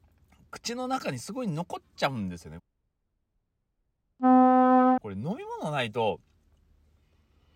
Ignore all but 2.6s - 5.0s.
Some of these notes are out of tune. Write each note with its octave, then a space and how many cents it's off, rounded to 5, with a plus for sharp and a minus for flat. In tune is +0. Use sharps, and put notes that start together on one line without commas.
C4 -45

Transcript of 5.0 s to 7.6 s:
これ飲み物ないと、